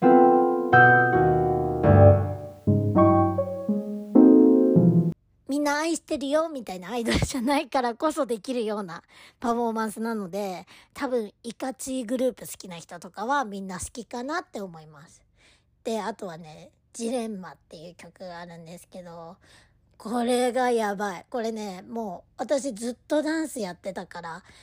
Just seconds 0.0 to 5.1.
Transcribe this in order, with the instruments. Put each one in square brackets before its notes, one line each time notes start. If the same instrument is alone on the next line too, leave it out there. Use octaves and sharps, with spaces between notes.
[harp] B3 C4 F4 A4 B4
B2 F#5 D#6 E6 G6
D#2 F#4
D2 G2
[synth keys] G#2 C#3 G#3
G2 F#3 E4 D#5 G5 C#6
C#5
G#3
A#3 C4 D#4 F#4 A4 C5
B2 E3 F3 G#3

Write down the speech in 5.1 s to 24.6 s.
みんな愛してるよ、みたいなアイドルじゃないからこそできるようなパフォーマンスなので、多分、イカチーグループ好きな人とかはみんな好きかなって思います。で、あとはね、ジレンマっていう曲があるんですけど、これがやばい。これね、もう私ずっとダンスやってたから、